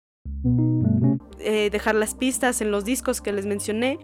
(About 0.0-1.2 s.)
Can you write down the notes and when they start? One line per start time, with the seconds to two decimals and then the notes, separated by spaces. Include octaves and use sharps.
0.26 C#2
0.43 B2
0.59 D#4
0.81 G2 G3 A3
1.02 C3 A3 C#4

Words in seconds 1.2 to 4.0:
eh, dejar las pistas en los discos que les mencioné.